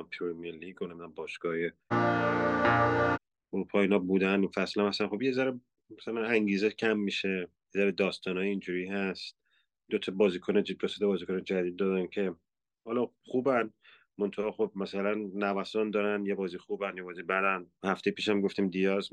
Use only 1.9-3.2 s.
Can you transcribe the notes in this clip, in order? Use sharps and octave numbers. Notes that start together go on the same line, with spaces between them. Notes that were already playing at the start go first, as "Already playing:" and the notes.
Already playing: F2 A#2 F3 A#3 D4
A#2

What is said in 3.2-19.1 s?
اروپا اینا بودن. این فصل مثلا خب یه ذره مثلا انگیزه کم میشه. یه ذره داستانای اینجوری هست. دو تا بازیکن دو بازیکن جدید دادن که حالا خوبن. منتها خب مثلا نوسان دارن یه بازی خوبن یه بازی بدن. هفته پیشم گفتیم دیاز